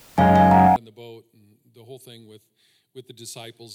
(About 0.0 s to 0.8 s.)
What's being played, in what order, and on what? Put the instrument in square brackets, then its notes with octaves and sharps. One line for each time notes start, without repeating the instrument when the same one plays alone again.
[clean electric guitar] F#2 C#3 G#3 D#4 [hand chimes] F5 G#5
[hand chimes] F5 G#5
F#5 A#5